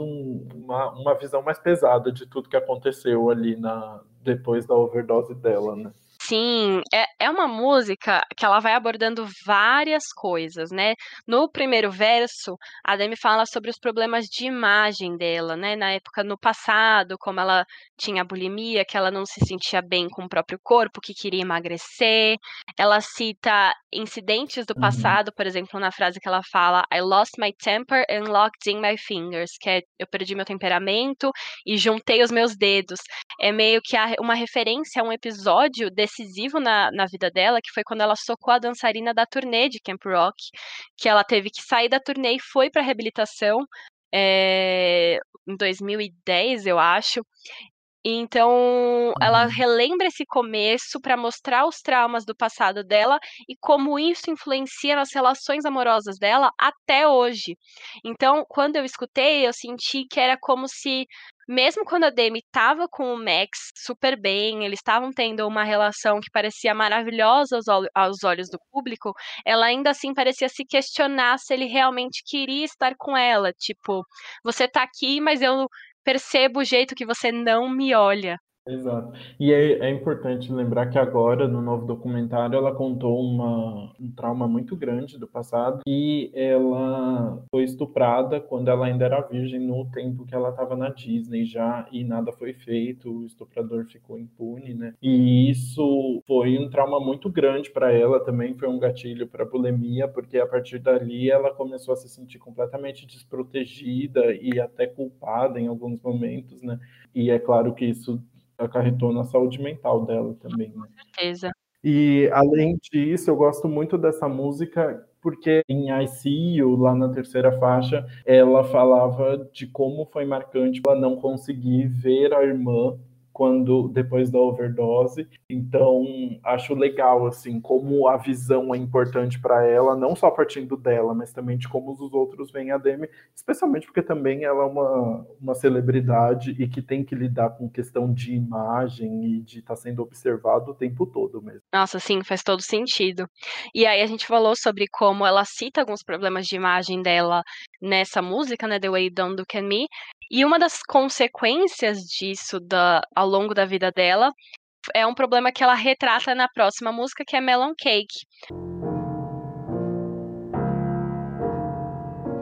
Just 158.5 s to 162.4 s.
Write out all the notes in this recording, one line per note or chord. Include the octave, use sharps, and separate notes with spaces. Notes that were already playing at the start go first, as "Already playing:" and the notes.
Already playing: F1 F2 F3
F1 D#2 C#3
A#1 A#2 F3
C#2 C#3 F3 A#3
F1 D#2 C#3 A#3
A#2 A#3 C#4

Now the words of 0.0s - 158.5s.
um, uma, uma visão mais pesada de tudo que aconteceu ali na, depois da overdose dela, né? Sim, é, é uma música que ela vai abordando várias coisas, né? No primeiro verso, a Demi fala sobre os problemas de imagem dela, né? Na época, no passado, como ela tinha bulimia, que ela não se sentia bem com o próprio corpo, que queria emagrecer. Ela cita incidentes do uhum. passado, por exemplo, na frase que ela fala I lost my temper and locked in my fingers, que é eu perdi meu temperamento e juntei os meus dedos. É meio que uma referência a um episódio desse decisivo na, na vida dela, que foi quando ela socou a dançarina da turnê de Camp Rock, que ela teve que sair da turnê e foi para reabilitação é, em 2010, eu acho. Então, ela uhum. relembra esse começo para mostrar os traumas do passado dela e como isso influencia nas relações amorosas dela até hoje. Então, quando eu escutei, eu senti que era como se mesmo quando a Demi estava com o Max super bem, eles estavam tendo uma relação que parecia maravilhosa aos, aos, olhos do público, ela ainda assim parecia se questionar se ele realmente queria estar com ela. Tipo, você tá aqui, mas eu percebo o jeito que você não me olha. Exato. E é, é, importante lembrar que agora, no novo documentário, ela contou uma, um trauma muito grande do passado e ela foi estuprada quando ela ainda era virgem no tempo que ela estava na Disney já e nada foi feito, o estuprador ficou impune, né? E isso foi um trauma muito grande para ela também, foi um gatilho para bulimia, porque a partir dali ela começou a se sentir completamente desprotegida e até culpada em alguns momentos, né? E é claro que isso acarretou na saúde mental dela também. Né? Com certeza. E além disso, eu gosto muito dessa música porque em I See You, lá na terceira faixa, ela falava de como foi marcante ela não conseguir ver a irmã quando depois da overdose. Então, acho legal assim como a visão é importante para ela, não só partindo dela, mas também de como os outros veem a Demi, especialmente porque também ela é uma, uma celebridade e que tem que lidar com questão de imagem e de estar tá sendo observado o tempo todo mesmo. Nossa, sim, faz todo sentido. E aí a gente falou sobre como ela cita alguns problemas de imagem dela nessa música, né, The Way Don't Look at Me, e uma das consequências disso da, ao longo da vida dela é um problema que ela retrata na próxima música, que é Melon Cake.